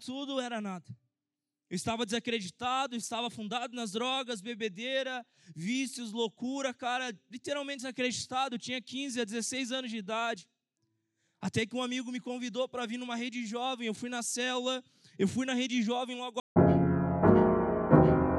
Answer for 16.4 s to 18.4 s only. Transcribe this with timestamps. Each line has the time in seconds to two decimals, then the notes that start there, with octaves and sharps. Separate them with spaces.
16.56 F#1 F2 C#3
17.23 A#1 G#2 F#3 A#3
17.91 F1 D#2 D#3 F#3 C4